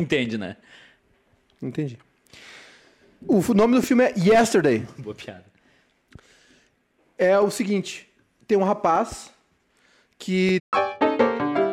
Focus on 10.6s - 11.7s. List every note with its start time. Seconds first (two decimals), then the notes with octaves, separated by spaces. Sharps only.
10.73 D5 G5 G#5 C#6 E6
11.01 C#4 D#4 A4 D#5
11.19 A#3 G4 A4 C5 C#5
11.40 D3
11.55 G3 E4 F5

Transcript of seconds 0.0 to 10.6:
entende, né? Entendi. O nome do filme é Yesterday. Boa piada. É o seguinte: tem um rapaz que